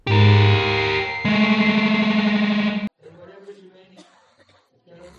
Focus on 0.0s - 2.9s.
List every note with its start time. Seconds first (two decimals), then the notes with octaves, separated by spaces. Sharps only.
0.07 G#2 G4 A#4
0.64 C7
1.25 G#3 A3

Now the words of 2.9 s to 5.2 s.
and whatever is remaining cannot